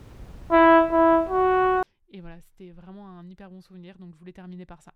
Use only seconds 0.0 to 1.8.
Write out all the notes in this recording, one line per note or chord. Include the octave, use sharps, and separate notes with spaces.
E4
E4
F#4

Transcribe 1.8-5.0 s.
Et voilà, c'était vraiment un hyper bon souvenir, donc je voulais terminer par ça.